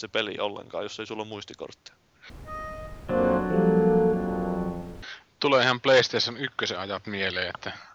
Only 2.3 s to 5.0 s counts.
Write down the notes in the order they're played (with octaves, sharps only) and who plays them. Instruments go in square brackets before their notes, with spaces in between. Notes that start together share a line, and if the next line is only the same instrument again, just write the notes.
[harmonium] D#5
[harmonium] F2 A#3 [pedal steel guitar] F#3 D4 [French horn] C5
[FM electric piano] F3 G3 [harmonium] A#3 [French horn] A4
[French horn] F2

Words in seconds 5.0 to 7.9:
Tulee ihan PlayStation 1 ajat mieleen, että